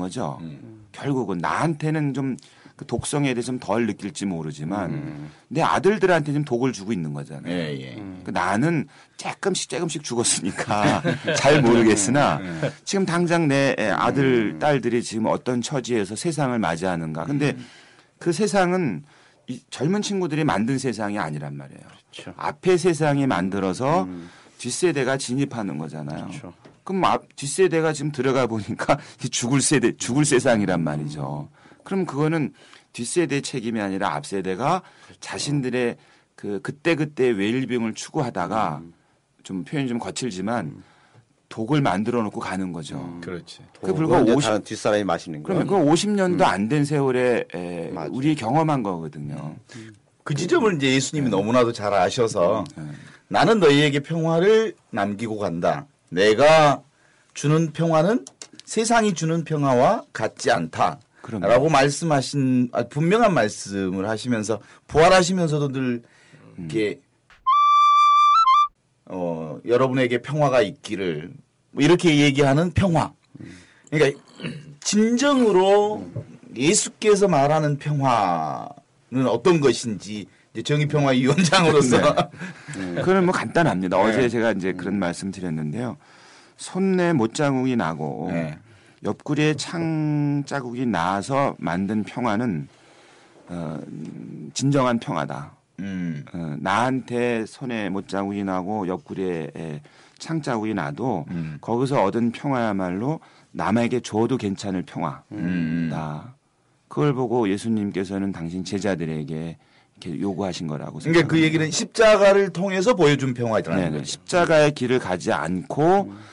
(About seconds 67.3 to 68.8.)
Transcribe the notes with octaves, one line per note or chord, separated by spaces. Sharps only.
C6
D6
E6
C6
D6